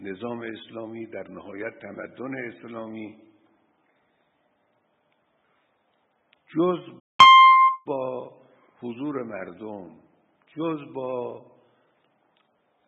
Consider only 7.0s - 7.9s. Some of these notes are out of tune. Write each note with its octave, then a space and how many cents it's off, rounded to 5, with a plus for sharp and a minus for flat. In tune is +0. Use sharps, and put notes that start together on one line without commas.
C6 +10